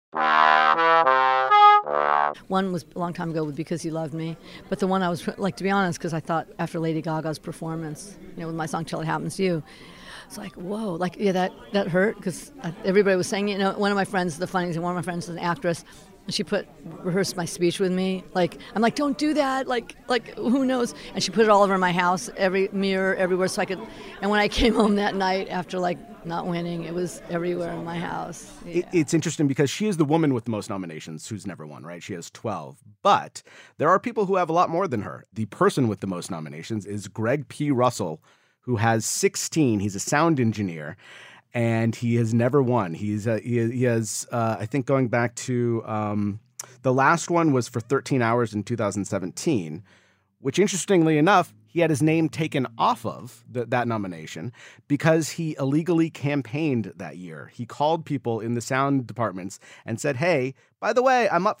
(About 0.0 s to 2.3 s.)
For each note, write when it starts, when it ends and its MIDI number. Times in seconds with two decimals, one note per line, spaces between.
0.16 0.74 39
0.75 1.02 52
1.04 1.44 48
1.50 1.75 68
1.86 2.27 38